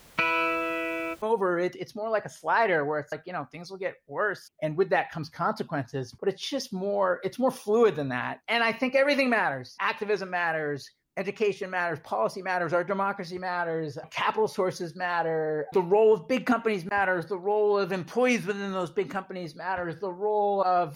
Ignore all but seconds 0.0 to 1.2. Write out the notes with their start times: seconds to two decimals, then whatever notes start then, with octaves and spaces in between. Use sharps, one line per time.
0.19 E4 B4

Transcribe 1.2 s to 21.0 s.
over. It, it's more like a slider where it's like, you know, things will get worse. And with that comes consequences. But it's just more, it's more fluid than that. And I think everything matters. Activism matters education matters, policy matters, our democracy matters, capital sources matter, the role of big companies matters, the role of employees within those big companies matters, the role of